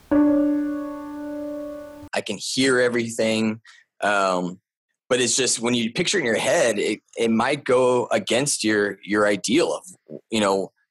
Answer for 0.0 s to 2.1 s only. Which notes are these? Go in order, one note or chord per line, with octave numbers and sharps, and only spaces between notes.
D4 C#5